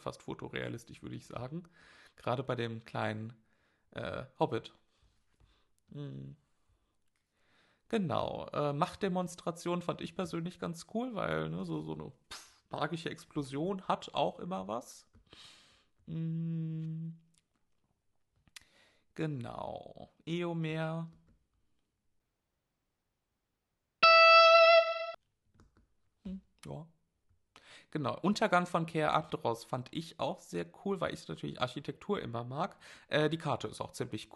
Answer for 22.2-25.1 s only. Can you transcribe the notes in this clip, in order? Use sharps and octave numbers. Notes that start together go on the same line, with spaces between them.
E5